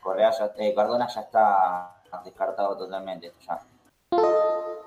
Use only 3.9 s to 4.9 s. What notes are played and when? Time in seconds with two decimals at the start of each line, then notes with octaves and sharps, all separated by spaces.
4.12 F4
4.18 A4
4.23 D#5